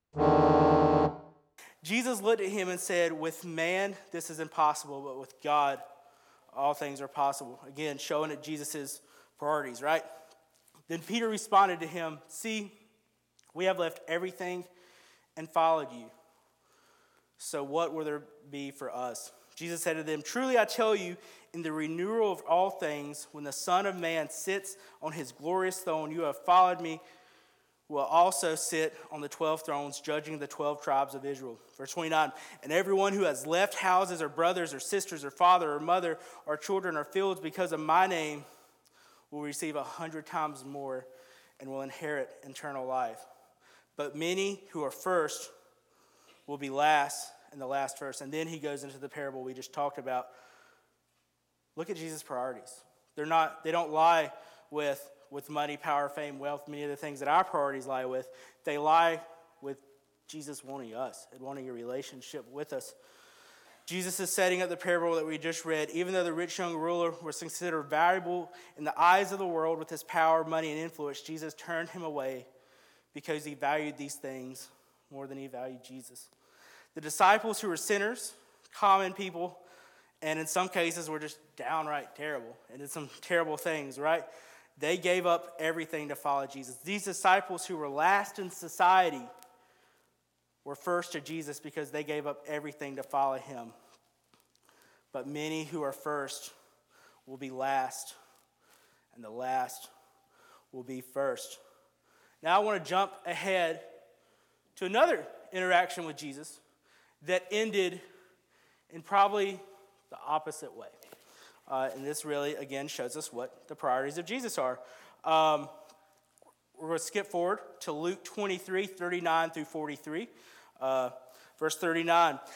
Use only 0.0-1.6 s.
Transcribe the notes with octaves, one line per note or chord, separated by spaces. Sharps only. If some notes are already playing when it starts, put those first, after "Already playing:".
E2 D3 D#3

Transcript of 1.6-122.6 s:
Jesus looked at him and said, With man, this is impossible, but with God, all things are possible. Again, showing that Jesus' priorities, right? Then Peter responded to him, See, we have left everything and followed you. So, what will there be for us? Jesus said to them, Truly I tell you, in the renewal of all things, when the Son of Man sits on his glorious throne, you have followed me, will also sit on the 12 thrones, judging the 12 tribes of Israel. Verse 29 And everyone who has left houses, or brothers, or sisters, or father, or mother, or children, or fields because of my name will receive a hundred times more and will inherit eternal life. But many who are first will be last in the last verse. And then he goes into the parable we just talked about. Look at Jesus' priorities. They're not, they don't lie with, with money, power, fame, wealth, many of the things that our priorities lie with. They lie with Jesus wanting us and wanting a relationship with us. Jesus is setting up the parable that we just read. Even though the rich young ruler was considered valuable in the eyes of the world with his power, money, and influence, Jesus turned him away because he valued these things more than he valued Jesus. The disciples who were sinners, common people, and in some cases were just downright terrible and did some terrible things, right? They gave up everything to follow Jesus. These disciples who were last in society were first to Jesus because they gave up everything to follow him. But many who are first will be last, and the last will be first. Now I want to jump ahead to another interaction with Jesus that ended in probably the opposite way. Uh, and this really, again, shows us what the priorities of Jesus are. Um, we're going to skip forward to Luke 23 39 through 43. Uh, verse 39.